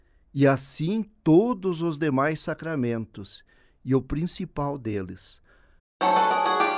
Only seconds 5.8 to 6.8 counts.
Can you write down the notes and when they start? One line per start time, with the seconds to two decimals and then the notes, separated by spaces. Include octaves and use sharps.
6.01 F#3 A3 C#4 C5
6.16 A4 B4
6.31 G#4 A#4
6.45 F#4 G#4
6.60 F4 G4